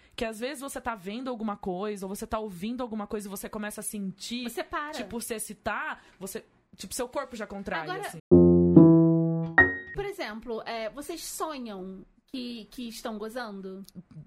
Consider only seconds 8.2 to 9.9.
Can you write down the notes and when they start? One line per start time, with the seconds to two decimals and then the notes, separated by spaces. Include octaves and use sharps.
8.31 F2
8.76 E3
9.58 A#6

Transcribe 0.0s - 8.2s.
que às vezes você tá vendo alguma coisa ou você tá ouvindo alguma coisa e você começa a sentir, Você para. tipo, se excitar, você, tipo, seu corpo já contrai Agora, assim.